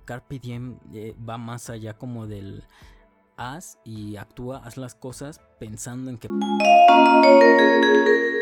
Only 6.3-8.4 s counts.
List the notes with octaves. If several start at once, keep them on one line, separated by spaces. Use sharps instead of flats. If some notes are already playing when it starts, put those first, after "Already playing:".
Already playing: G#3 C#4 F4
G#5
D#5
F5
A#3 C#4 F4 D#5
D#5
C#5
A#4
G#4
G#4
G#4
A#4